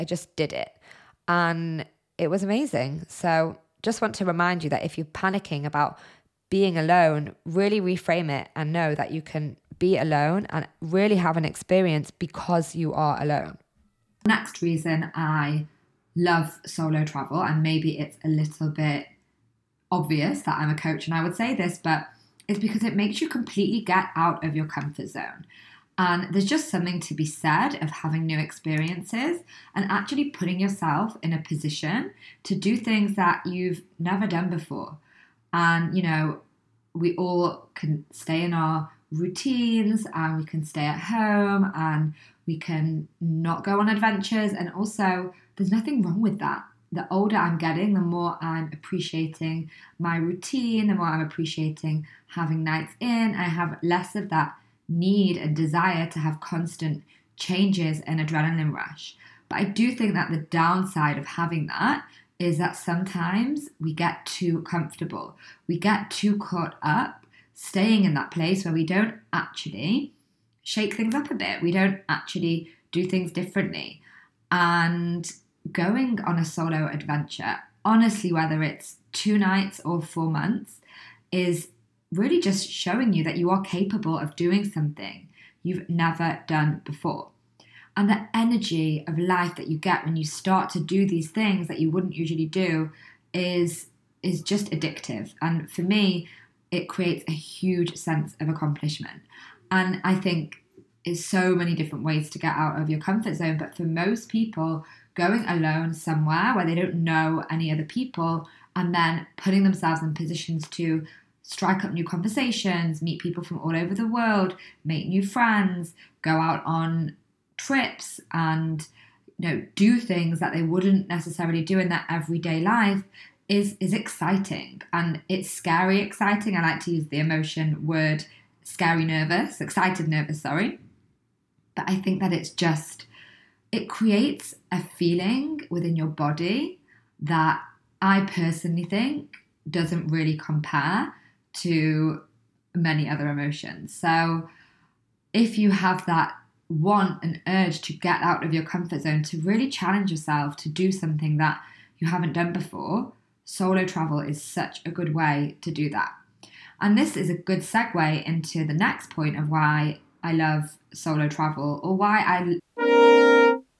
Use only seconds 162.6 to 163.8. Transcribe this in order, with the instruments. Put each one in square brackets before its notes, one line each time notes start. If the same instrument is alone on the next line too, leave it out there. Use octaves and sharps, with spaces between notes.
[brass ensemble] A#3 C4 D4 A#4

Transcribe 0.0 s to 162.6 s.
just did it. And it was amazing. So just want to remind you that if you're panicking about being alone, really reframe it and know that you can be alone and really have an experience because you are alone. Next reason I love solo travel, and maybe it's a little bit obvious that I'm a coach and I would say this, but it's because it makes you completely get out of your comfort zone. And there's just something to be said of having new experiences and actually putting yourself in a position to do things that you've never done before. And, you know, we all can stay in our routines and we can stay at home and we can not go on adventures. And also, there's nothing wrong with that. The older I'm getting, the more I'm appreciating my routine, the more I'm appreciating having nights in. I have less of that need and desire to have constant changes and adrenaline rush. But I do think that the downside of having that is that sometimes we get too comfortable. We get too caught up staying in that place where we don't actually shake things up a bit. We don't actually do things differently. And going on a solo adventure, honestly, whether it's two nights or four months, is really just showing you that you are capable of doing something you've never done before. And the energy of life that you get when you start to do these things that you wouldn't usually do is is just addictive. And for me, it creates a huge sense of accomplishment. And I think is so many different ways to get out of your comfort zone. But for most people, going alone somewhere where they don't know any other people and then putting themselves in positions to strike up new conversations, meet people from all over the world, make new friends, go out on trips and you know do things that they wouldn't necessarily do in their everyday life is is exciting and it's scary exciting. I like to use the emotion word scary nervous, excited nervous, sorry. But I think that it's just it creates a feeling within your body that I personally think doesn't really compare to many other emotions. So if you have that want and urge to get out of your comfort zone, to really challenge yourself to do something that you haven't done before, solo travel is such a good way to do that. And this is a good segue into the next point of why I love solo travel or why I